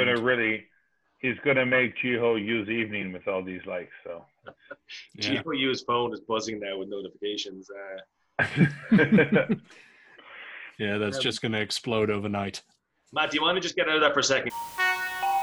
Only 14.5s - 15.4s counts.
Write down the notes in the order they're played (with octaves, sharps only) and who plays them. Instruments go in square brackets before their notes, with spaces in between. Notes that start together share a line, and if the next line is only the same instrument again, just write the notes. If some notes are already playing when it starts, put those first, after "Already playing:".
Already playing: [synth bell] A#5
[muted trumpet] F#4
[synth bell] G5